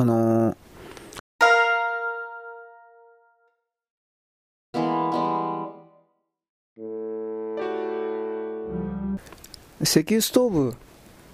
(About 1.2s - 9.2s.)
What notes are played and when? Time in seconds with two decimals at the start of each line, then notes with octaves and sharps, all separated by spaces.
1.41 A#4 F5
4.74 E3 G#3 A#3 B3
5.12 G3 G#3 B3
6.78 A2
7.57 F#4 G4 D5
8.66 C#2 F3 G3